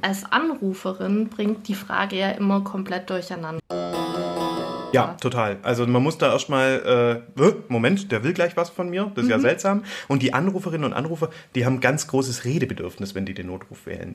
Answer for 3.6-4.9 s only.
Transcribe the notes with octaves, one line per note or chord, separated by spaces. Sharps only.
F2
E3 B3
F2
E3 B3
B1